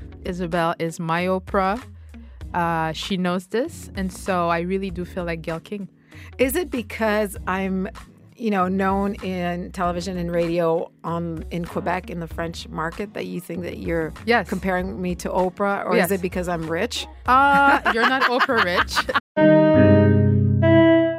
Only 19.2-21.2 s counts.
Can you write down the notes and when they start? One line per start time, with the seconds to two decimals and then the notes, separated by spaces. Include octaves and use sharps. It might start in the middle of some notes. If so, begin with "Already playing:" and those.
19.37 D#3 G3 D#4
19.74 G2 C3 G#3
20.63 E4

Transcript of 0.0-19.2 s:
Isabel is my Oprah. Uh, she knows this, and so I really do feel like Gail King. Is it because I'm, you know, known in television and radio on in Quebec in the French market that you think that you're Yes. comparing me to Oprah, or Yes. is it because I'm rich? Uh, you're not Oprah Rich.